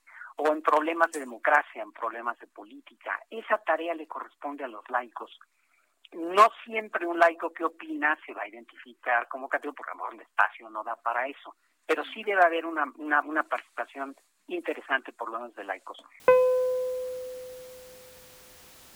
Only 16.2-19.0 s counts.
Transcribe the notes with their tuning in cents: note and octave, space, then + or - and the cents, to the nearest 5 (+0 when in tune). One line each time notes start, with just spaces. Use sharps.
B4 +45